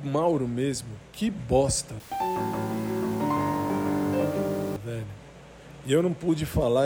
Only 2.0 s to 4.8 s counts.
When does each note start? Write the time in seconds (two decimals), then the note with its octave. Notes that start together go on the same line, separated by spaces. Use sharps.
2.12 G5
2.20 F#3 A5
2.36 A1
2.53 A1
2.70 A2
2.86 F#3
3.02 A1
3.20 D3 A#5
3.30 C6
3.36 G1 A#5
3.53 G1
3.70 G2
3.85 D3
4.02 G1
4.13 C5
4.19 D#3 D5
4.36 G3